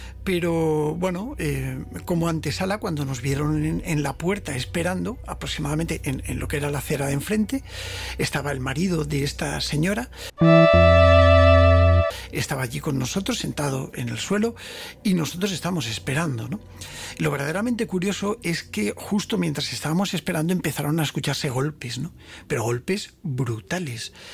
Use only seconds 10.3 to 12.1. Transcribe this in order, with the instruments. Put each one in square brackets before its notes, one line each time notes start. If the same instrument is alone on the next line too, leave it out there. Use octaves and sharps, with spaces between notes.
[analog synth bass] E3 [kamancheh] D5 E5
[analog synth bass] F2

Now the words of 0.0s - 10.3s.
pero bueno, como antesala, cuando nos vieron en, la puerta esperando, aproximadamente en, lo que era la acera de enfrente, estaba el marido de esta señora,